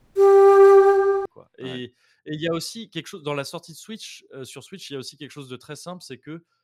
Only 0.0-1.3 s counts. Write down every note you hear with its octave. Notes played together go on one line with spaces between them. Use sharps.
G4